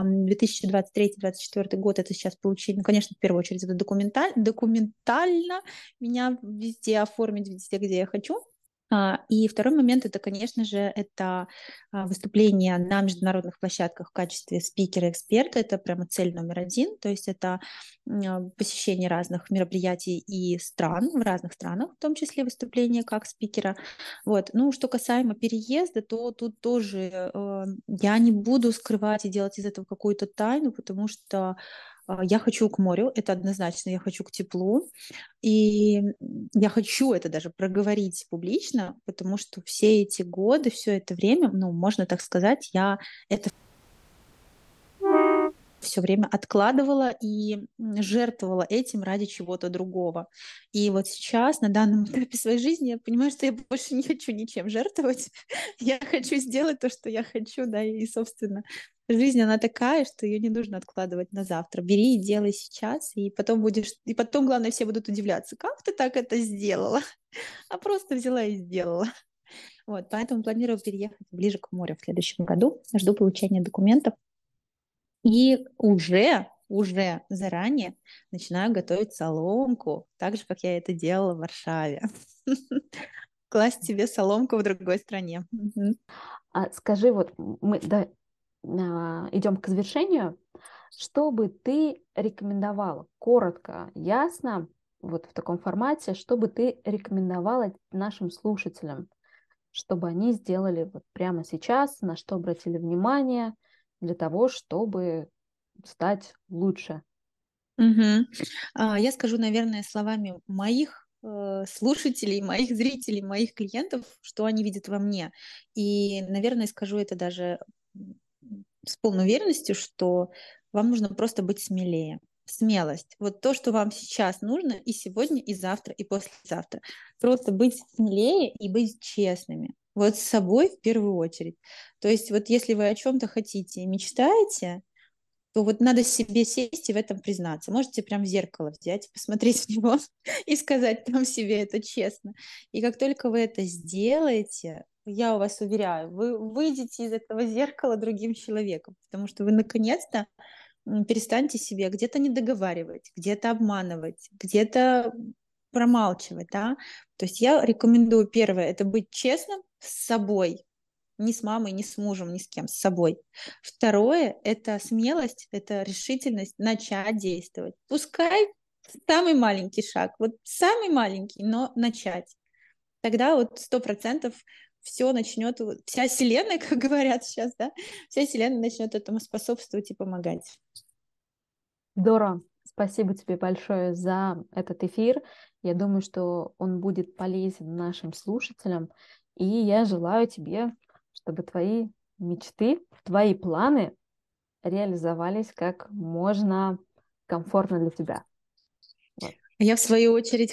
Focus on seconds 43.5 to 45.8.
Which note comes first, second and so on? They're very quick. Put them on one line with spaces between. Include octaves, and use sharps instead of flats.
G4 E4 F#4 D#4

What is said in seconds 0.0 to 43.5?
2023-2024 год это сейчас получить, ну, конечно, в первую очередь это документаль, документально меня везде оформить, везде, где я хочу. А, и второй момент это, конечно же, это а, выступление на международных площадках в качестве спикера-эксперта. Это прямо цель номер один. То есть это а, посещение разных мероприятий и стран, в разных странах, в том числе выступление как спикера. Вот. Ну, что касаемо переезда, то тут тоже э, я не буду скрывать и делать из этого какую-то тайну, потому что а, я хочу к морю, это однозначно, я хочу к теплу. И я хочу это даже проговорить публично, потому что все эти годы, все это время, ну, можно так сказать, я это